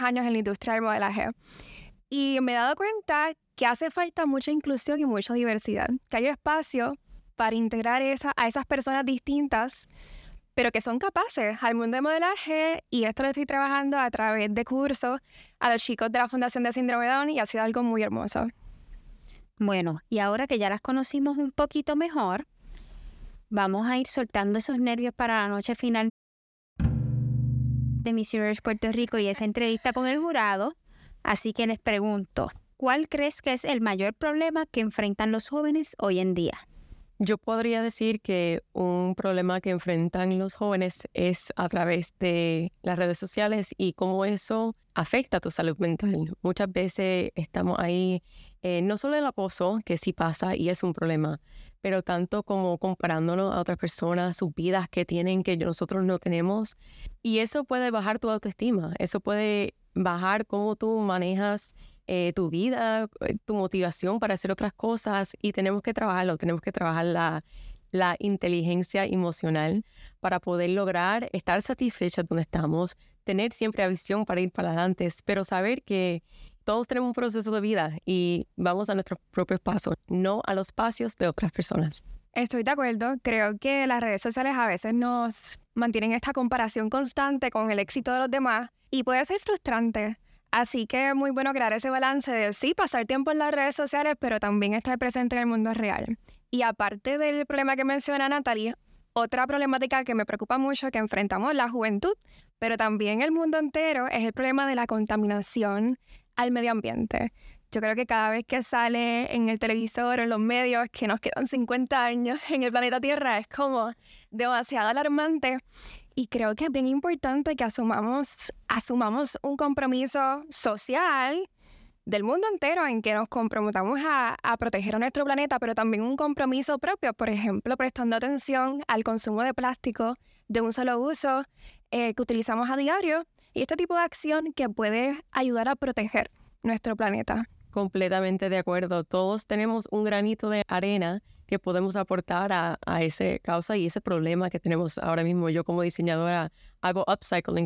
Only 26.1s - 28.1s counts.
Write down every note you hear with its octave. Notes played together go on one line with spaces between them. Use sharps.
D2 B2